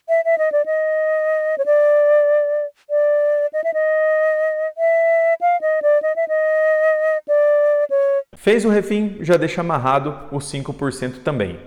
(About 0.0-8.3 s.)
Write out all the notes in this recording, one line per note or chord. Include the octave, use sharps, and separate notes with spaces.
E5
E5
D#5
D5
D#5
C#5
D5
D5
D#5
E5
D#5
E5
F5
D#5
D5
D#5
E5
D#5
D5
C#5